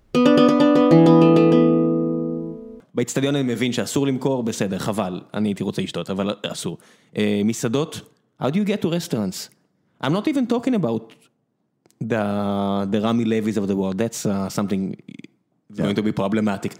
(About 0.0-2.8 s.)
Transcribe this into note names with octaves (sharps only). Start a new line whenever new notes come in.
B3
D4
B3
B3
D4
B3
E3
B3
A3
A3
B3